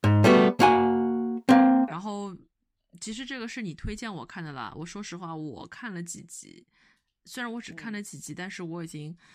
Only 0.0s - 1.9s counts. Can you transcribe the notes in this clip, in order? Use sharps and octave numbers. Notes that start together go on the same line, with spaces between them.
G#2
G3 A3 B3 F#4
A#3 F#4 G#5
A#3 C4